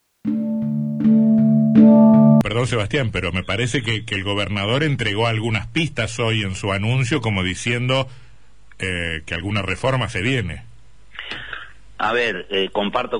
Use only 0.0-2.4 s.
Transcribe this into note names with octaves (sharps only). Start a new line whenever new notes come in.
A3 D4
D3
A3 D4
D3
A3 D4
D3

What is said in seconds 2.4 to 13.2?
perdón Sebastián, pero me parece que, que el gobernador entregó algunas pistas hoy en su anuncio como diciendo eh, que alguna reforma se viene. A ver, eh, comparto